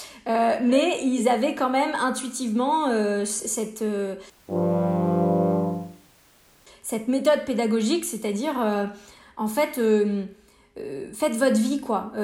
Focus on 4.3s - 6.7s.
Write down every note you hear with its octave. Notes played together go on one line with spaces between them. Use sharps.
G2 F3